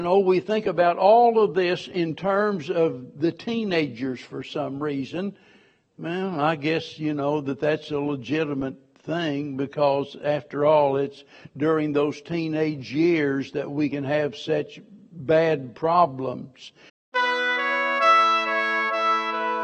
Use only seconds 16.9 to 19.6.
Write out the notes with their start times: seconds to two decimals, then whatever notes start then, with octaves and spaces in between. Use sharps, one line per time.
17.14 B3 E4 B4
17.57 C#5
18.01 A3 E4 E5
18.45 C#5
18.90 A3 E4 E5
19.33 B4